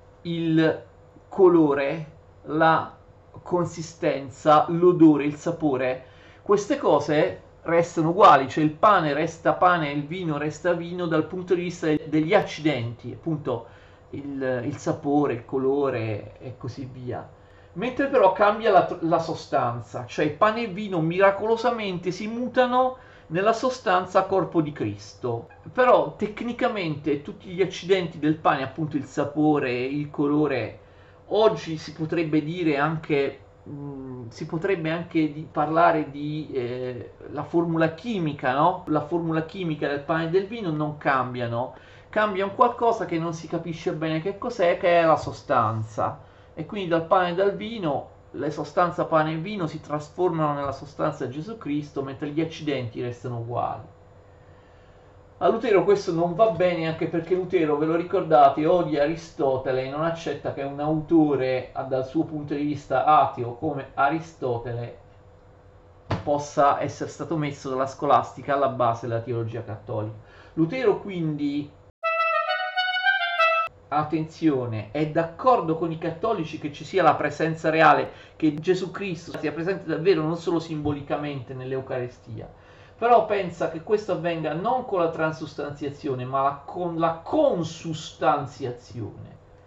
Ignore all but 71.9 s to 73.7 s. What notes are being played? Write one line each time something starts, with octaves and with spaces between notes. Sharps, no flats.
E5
E5
D#5
F#5
F#5
F#5
G5
F5
E5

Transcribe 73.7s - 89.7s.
attenzione, è d'accordo con i cattolici che ci sia la presenza reale, che Gesù Cristo sia presente davvero non solo simbolicamente nell'Eucarestia, però pensa che questo avvenga non con la transustanziazione, ma la, con la consustanziazione.